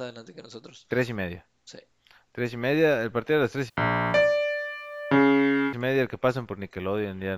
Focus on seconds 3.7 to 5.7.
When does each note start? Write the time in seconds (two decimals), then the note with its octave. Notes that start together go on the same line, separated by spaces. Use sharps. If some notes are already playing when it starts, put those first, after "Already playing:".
3.77 A#1
4.14 D5
5.11 C#3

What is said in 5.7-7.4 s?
y media, el que pasan por Nickelodeon el día de